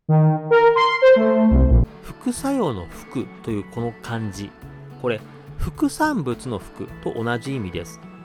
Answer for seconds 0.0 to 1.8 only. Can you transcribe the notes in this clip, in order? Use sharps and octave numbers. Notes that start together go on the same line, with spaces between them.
D#3
A#4
C6
C5
A3
C2
A#1